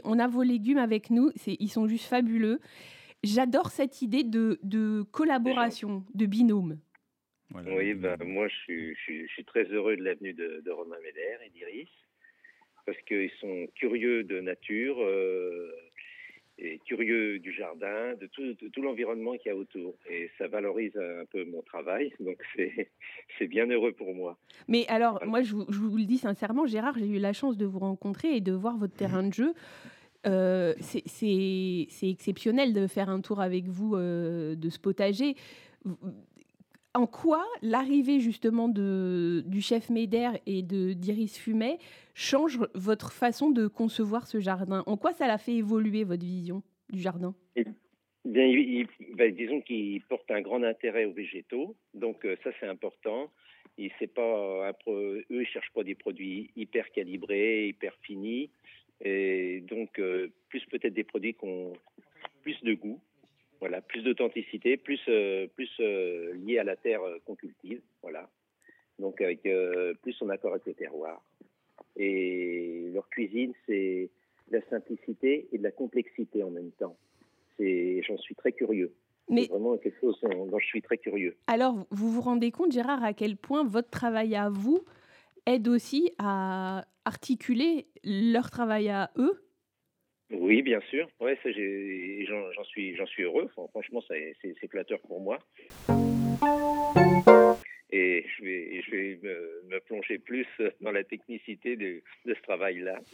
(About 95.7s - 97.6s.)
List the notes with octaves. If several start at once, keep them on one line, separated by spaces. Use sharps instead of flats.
F#2 C#3 A#3
D4 A5
G1 D3 F#3 F4 A5 C#7
A3 F#4 A#4 C5 D5 F5